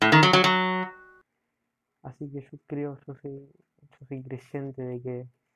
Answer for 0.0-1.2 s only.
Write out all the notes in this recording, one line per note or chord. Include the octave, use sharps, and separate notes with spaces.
A2
D#3
F#3
F#3
F#3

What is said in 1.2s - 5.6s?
Así que yo creo, yo soy, yo soy creyente de que